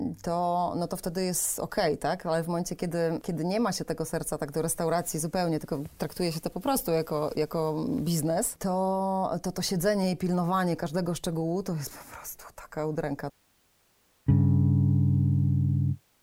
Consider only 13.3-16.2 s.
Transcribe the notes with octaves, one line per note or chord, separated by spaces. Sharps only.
G2 C#3